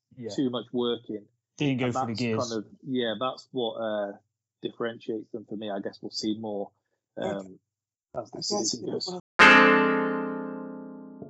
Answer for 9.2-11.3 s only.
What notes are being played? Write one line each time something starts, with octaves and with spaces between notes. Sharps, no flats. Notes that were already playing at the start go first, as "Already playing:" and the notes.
F3 G#3 C4 D4 A4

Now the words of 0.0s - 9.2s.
yeah. too much work in. Didn't go for the gears. Kind of, yeah, that's what uh, differentiates them for me. I guess we'll see more um, as the season goes on.